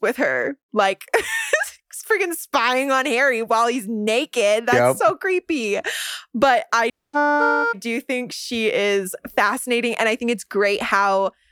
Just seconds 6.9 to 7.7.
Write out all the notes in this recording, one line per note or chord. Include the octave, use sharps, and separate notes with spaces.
D4
A#4